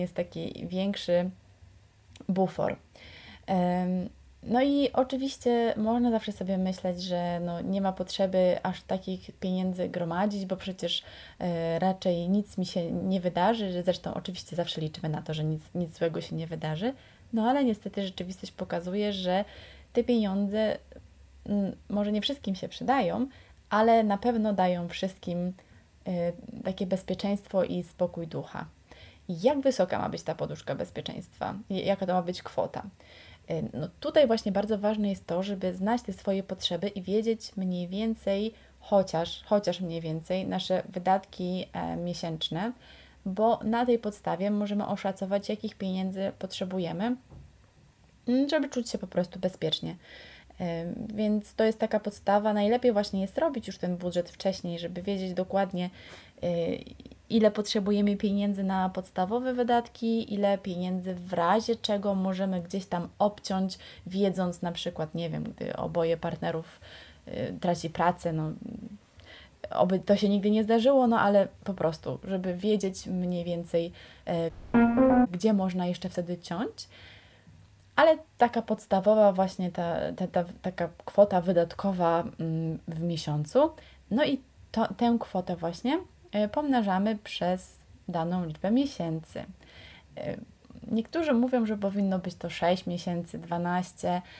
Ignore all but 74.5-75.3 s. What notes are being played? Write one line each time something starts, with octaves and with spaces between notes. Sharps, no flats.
A#3
C4
B3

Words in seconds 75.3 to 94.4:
gdzie można jeszcze wtedy ciąć. Ale taka podstawowa właśnie ta, ta, ta taka kwota wydatkowa mm, w miesiącu. No i to, tę kwotę właśnie e, pomnażamy przez daną liczbę miesięcy. E, niektórzy mówią, że powinno być to 6 miesięcy, 12.